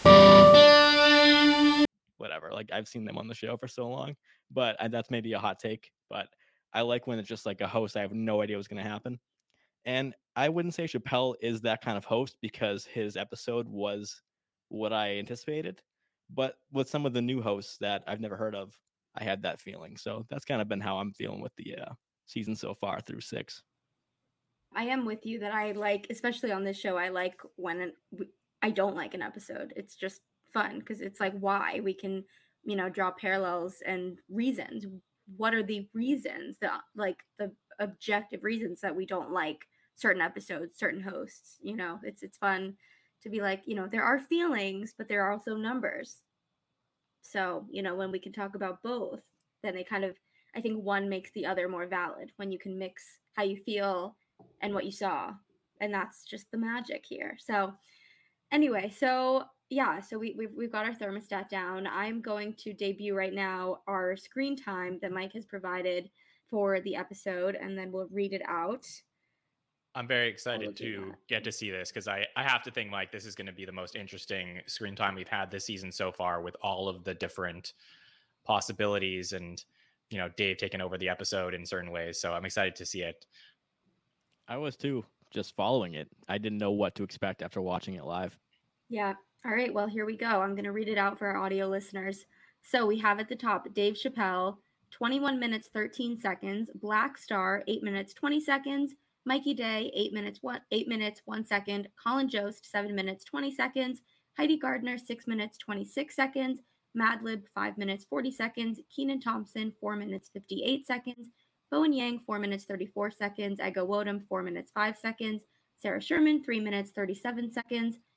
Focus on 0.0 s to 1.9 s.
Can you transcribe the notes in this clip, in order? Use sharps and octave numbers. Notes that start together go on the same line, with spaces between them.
E2 G3 D5
D4